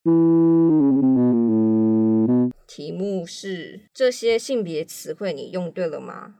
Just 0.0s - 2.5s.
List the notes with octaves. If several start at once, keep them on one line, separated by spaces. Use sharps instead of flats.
E3
D#3
C#3
C3
C#3
C3
B2
A#2
A2
B2